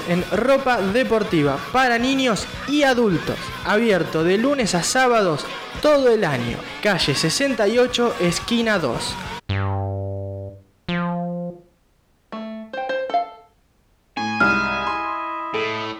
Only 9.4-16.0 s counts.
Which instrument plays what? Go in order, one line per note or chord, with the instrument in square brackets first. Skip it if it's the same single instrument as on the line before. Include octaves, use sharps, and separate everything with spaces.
[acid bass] G2
F3
[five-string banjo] A3
C5 G5
C5
A4 F5
[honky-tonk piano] A2 [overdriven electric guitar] G#5
[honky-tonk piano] C2 G#2 [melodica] E4 D#5 E5 [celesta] F6
[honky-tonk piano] C6
[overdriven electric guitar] A2 [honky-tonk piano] A4